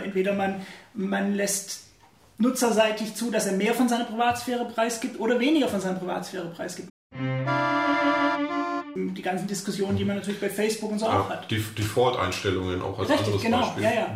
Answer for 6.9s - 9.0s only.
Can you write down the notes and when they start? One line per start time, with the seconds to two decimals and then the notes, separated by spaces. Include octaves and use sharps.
7.13 C3 C4
7.47 D4 E4 D5 F5
8.49 F4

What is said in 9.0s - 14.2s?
Die ganzen Diskussionen, die man natürlich bei Facebook und so ja, auch hat. Die Default-Einstellungen auch als Richtig, anderes genau. Beispiel. Ja, ja.